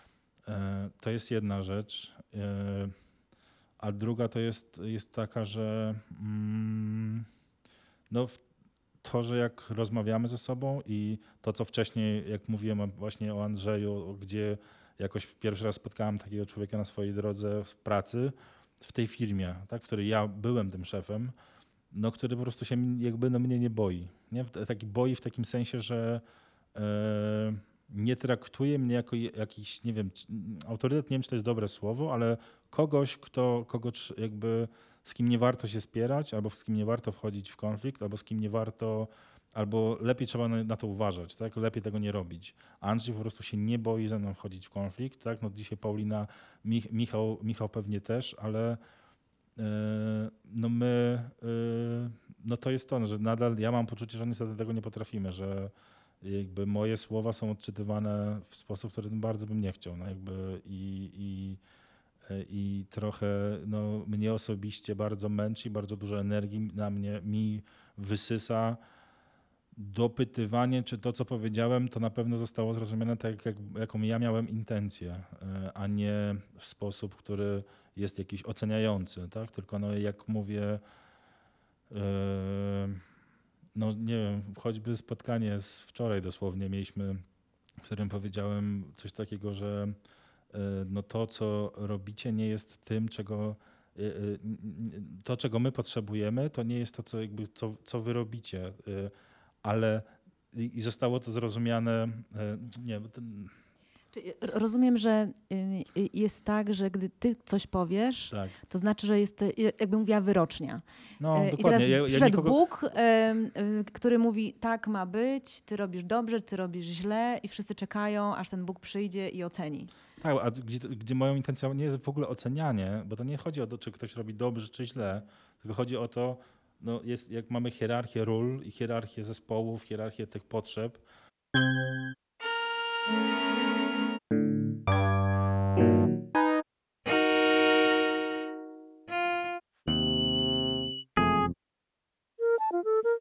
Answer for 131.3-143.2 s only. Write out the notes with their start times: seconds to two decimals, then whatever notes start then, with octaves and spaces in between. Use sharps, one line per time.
131.54 C3 C4 G6 G#6
132.41 A#4 F6
133.09 A3 B3 C#4
134.31 A2 D3
134.87 G2 D6 G#6
135.77 A#2 D#3 F#3
136.35 D#4 B4 G#5
137.06 D#4 F#4 A#4
139.09 F4
139.88 D#2 C3 F#7
141.17 E1 F2 A3 G#4
142.40 A#4
142.59 A5
142.72 F4
142.85 A4
143.04 A#4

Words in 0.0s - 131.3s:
E, to jest jedna rzecz. E, a druga to jest, jest taka, że mm, no, to, że jak rozmawiamy ze sobą i to, co wcześniej, jak mówiłem właśnie o Andrzeju, gdzie jakoś pierwszy raz spotkałem takiego człowieka na swojej drodze w pracy, w tej firmie, tak, w której ja byłem tym szefem, no, który po prostu się jakby no, mnie nie boi. Nie? Taki boi w takim sensie, że e, nie traktuje mnie jako jakiś, nie wiem, autorytet, nie wiem, czy to jest dobre słowo, ale kogoś, kto, kogo jakby z kim nie warto się spierać, albo z kim nie warto wchodzić w konflikt, albo z kim nie warto, albo lepiej trzeba na, to uważać, tak? lepiej tego nie robić. Andrzej po prostu się nie boi ze mną wchodzić w konflikt. Tak? No dzisiaj Paulina, Mich, Michał, Michał pewnie też, ale yy, no my, yy, no to jest to, że nadal ja mam poczucie, że niestety tego nie potrafimy, że jakby moje słowa są odczytywane w sposób, który bardzo bym nie chciał. No jakby i, i i trochę no, mnie osobiście bardzo męczy, bardzo dużo energii na mnie mi wysysa dopytywanie, czy to, co powiedziałem, to na pewno zostało zrozumiane tak, jak, jaką ja miałem intencję, e, a nie w sposób, który jest jakiś oceniający, tak? Tylko no, jak mówię, e, no nie wiem, choćby spotkanie z wczoraj dosłownie mieliśmy, w którym powiedziałem coś takiego, że E, no to, co robicie, nie jest tym, czego e, e, to, czego my potrzebujemy, to nie jest to, co, jakby, co, co wy robicie, ale i zostało to zrozumiane. Nie, ten... Rozumiem, że jest tak, że gdy ty coś powiesz, tak. to znaczy, że jest, jakby mówiła, wyrocznia. No, I dokładnie. teraz ja, przyszedł nikogo... Bóg, który mówi, tak ma być, ty robisz dobrze, ty robisz źle i wszyscy czekają, aż ten Bóg przyjdzie i oceni. Tak, a gdzie, gdzie moją intencją nie jest w ogóle ocenianie, bo to nie chodzi o to, czy ktoś robi dobrze, czy źle, tylko chodzi o to, no jest, jak mamy hierarchię ról i hierarchię zespołów, hierarchię tych potrzeb,